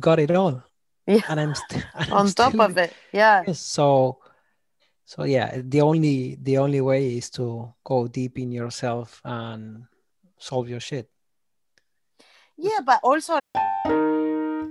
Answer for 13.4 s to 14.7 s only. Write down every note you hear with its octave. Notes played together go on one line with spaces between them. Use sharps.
G5 A5
D#4 A#4